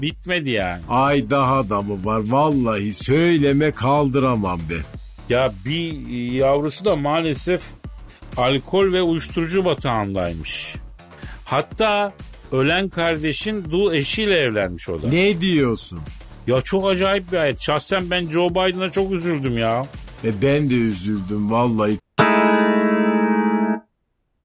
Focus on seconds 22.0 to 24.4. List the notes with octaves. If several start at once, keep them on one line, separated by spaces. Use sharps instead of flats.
G#3 A3 D#4 E4 G#4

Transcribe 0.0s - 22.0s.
bitmedi yani. Ay daha da mı var vallahi söyleme kaldıramam be. Ya bir yavrusu da maalesef alkol ve uyuşturucu batağındaymış. Hatta ölen kardeşin dul eşiyle evlenmiş o da. Ne diyorsun? Ya çok acayip bir hayat. Şahsen ben Joe Biden'a çok üzüldüm ya. E ben de üzüldüm vallahi